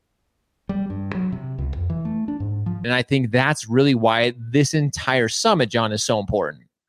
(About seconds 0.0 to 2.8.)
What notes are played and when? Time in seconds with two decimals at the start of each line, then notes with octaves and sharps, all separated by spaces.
0.69 G3
0.90 G2
1.15 F#3
1.32 C3
1.58 C#2
1.76 F2
1.90 E3
2.05 A3
2.28 D4
2.40 G#2
2.66 F3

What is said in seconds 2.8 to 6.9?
And I think that's really why this entire summit, John, is so important.